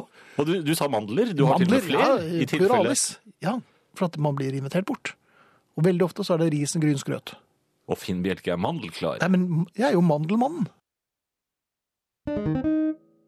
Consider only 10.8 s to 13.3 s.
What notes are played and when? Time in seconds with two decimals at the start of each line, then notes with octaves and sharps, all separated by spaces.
12.27 D4
12.37 G#3
12.46 D#3
12.55 C4
12.64 D#4